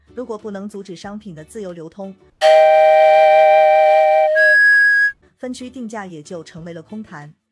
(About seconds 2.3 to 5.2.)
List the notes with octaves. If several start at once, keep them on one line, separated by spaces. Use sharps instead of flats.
D#5 G5
G#6